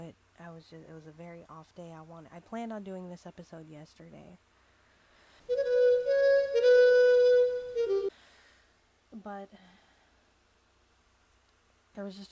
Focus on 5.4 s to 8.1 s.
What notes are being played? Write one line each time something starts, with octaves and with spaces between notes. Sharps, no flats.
B4
C#5
B4
C#5
A#4
B4
A#4
G4